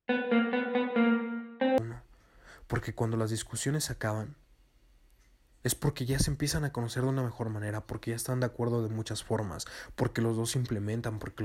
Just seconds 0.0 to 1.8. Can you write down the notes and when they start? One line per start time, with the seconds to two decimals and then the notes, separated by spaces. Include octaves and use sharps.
0.09 B3
0.31 A#3
0.53 B3
0.75 B3
0.96 A#3
1.61 C4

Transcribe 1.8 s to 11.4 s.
uno. Porque cuando las discusiones acaban, es porque ya se empiezan a conocer de una mejor manera, porque ya están de acuerdo de muchas formas, porque los dos se implementan, porque